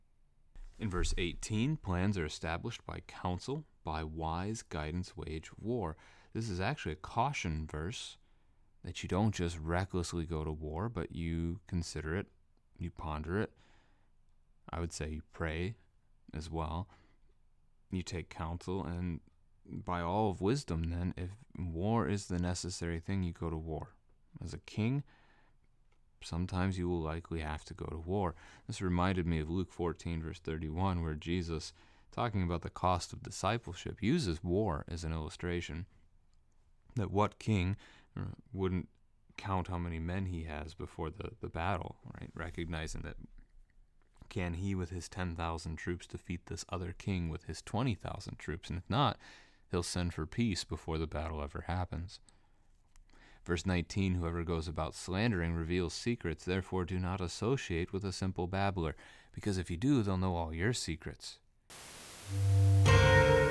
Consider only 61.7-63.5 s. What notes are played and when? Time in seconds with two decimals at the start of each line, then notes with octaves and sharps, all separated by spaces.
62.21 G2
62.86 F#1 C#2 D3 A#4 C5